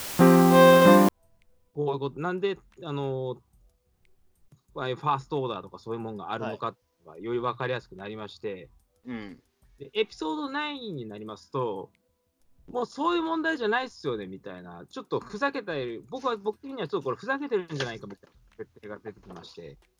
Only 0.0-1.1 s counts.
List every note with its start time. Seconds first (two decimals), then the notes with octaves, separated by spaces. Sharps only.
0.19 F3 C4 G4
0.52 C5
0.85 G3 D4 F4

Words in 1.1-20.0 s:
こういうこと、なんで、あの、ファーストオーダーとかそういうものがあるのかがより分かりやすくなりまして、うん。でエピソード9になりますと、もうそういう問題じゃないっすよねみたいな、ちょっとふざけたり、僕は僕的にはちょっとこれふざけてるんじゃないかみたいな設定が出てきまして、